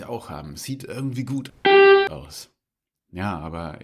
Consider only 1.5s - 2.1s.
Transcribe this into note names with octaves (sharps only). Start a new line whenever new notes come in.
G4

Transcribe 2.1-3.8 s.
aus. Ja, aber